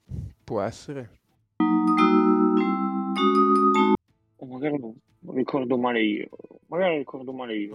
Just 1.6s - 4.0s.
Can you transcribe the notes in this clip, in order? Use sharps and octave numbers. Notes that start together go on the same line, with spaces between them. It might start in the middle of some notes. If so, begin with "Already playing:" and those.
Already playing: F#3 A#3 D#4
D#6
G3 A#3 D#4 F#4 E6
G3 C4 E4
G#3 C#4 F#4 D#6
D#6
D#6
G#3 C4 D#4 F#4 A5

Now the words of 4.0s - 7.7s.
O magari non ricordo male io. Magari ricordo male io.